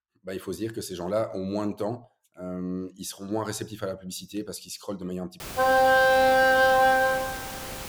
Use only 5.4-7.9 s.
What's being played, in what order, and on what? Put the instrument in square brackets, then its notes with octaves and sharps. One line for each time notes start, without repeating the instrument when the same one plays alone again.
[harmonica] C5 G5